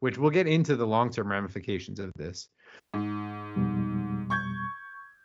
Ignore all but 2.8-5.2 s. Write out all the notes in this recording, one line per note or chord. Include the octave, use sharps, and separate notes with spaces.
G#2
F2 B2 G3
C#6 G6 G#6